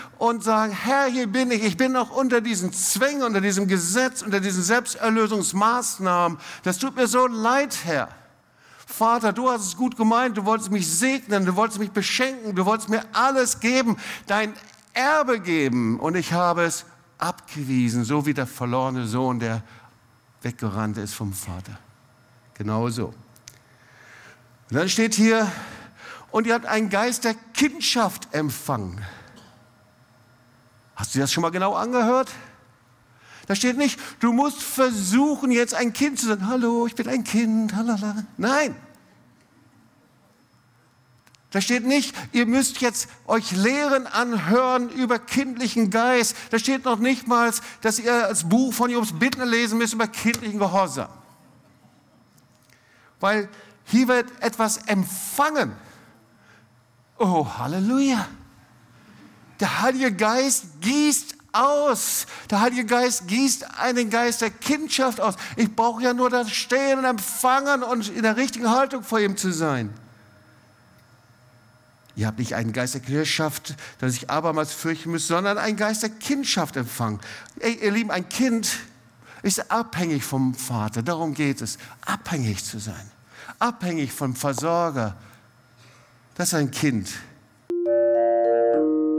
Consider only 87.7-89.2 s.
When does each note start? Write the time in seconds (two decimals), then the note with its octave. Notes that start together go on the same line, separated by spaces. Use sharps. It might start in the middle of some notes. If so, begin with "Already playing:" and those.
Already playing: F4
87.86 D5
88.15 F5
88.45 A#4
88.74 D#4